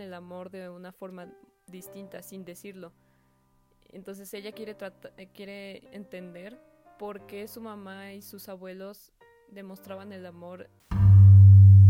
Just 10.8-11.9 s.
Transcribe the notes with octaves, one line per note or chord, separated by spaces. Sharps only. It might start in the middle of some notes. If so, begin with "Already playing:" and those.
G2